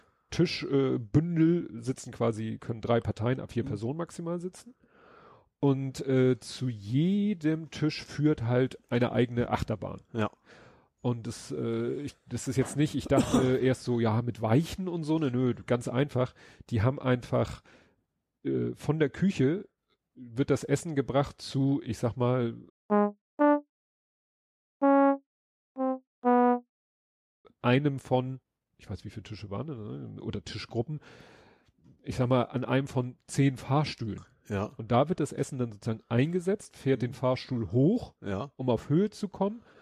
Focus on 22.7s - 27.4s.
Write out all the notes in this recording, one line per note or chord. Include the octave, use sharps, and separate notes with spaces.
G#3
D4
C#4
C4
B3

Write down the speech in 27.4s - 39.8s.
einem von, ich weiß, wie viele Tische waren, ne, oder Tischgruppen, ich sag mal, an einem von zehn Fahrstühlen. Ja. Und da wird das Essen dann sozusagen eingesetzt, fährt den Fahrstuhl hoch, Ja. um auf Höhe zu kommen.